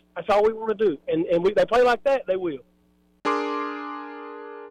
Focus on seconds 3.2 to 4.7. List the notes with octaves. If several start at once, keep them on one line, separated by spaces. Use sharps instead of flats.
D4 G#4 A#4 C6 D6